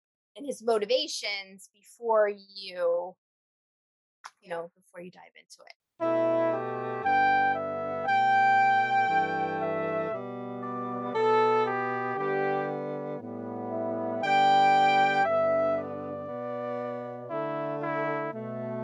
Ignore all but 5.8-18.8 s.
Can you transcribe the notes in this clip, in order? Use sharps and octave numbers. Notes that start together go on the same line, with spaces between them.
B2 A3 E4
G4
G2 D3 B3 G5
E5
B2 A3 G5
G2 E3 A3
E5
B2 G3 B3
D5
B2 B3 A4
G4
D3 G3 B3 G4
A2 G3 B3
E4
D3 G3 B3 G5
G2 D3 B3 E5
D5
B2 B3
D3 A3 E4
E4
B2 A3